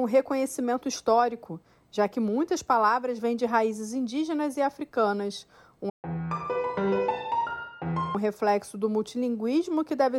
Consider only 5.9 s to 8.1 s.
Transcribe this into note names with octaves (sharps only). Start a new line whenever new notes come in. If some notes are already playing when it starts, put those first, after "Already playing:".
E2
D6
B4
B5
G3
B4
A5
A#5
F6
E2
C6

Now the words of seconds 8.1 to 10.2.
reflexo do multilinguismo que deve